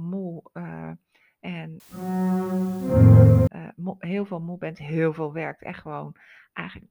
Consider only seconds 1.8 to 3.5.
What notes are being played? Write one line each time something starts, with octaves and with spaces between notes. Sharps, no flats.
F#3
F2 A2 D#3 A#3 C4